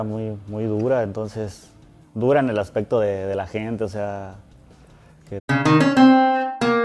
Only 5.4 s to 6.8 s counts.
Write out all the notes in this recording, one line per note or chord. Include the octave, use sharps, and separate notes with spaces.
C#3
D#3
C#4
C4
A#3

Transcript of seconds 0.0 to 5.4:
muy, muy dura, entonces dura en el aspecto de, de la gente, o sea, que